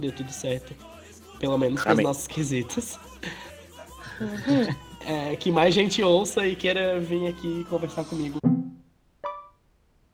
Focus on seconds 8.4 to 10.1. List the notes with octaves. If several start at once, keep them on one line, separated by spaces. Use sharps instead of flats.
C#3 E3 F3 B3 C4
D5 B5 D6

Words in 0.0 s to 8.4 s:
dê tudo certo, pelo menos para os nossos quesitos. É, que mais gente ouça e queira vir aqui conversar comigo